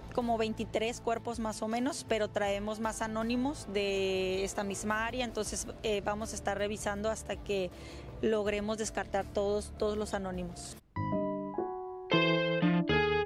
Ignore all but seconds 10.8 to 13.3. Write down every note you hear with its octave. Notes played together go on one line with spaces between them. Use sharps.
G#1 B5
D3 G3 D#5
F#4 G#5
E3 A4 C5 C6
F3 D4 E4
D#2 G#4 A4 F6 G#6 D#7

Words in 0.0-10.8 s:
como 23 cuerpos más o menos, pero traemos más anónimos de esta misma área, entonces eh, vamos a estar revisando hasta que logremos descartar todos, todos los anónimos.